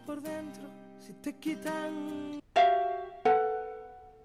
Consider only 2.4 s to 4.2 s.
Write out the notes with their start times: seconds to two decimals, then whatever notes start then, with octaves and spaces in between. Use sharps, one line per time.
2.56 F#4 G4 E5 F5
3.25 A4 B4 F#5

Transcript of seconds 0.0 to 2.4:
por dentro, si te quitan